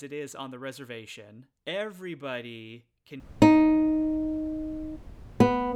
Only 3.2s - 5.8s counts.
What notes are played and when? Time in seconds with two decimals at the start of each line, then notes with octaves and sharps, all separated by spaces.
3.42 D#4
5.40 B3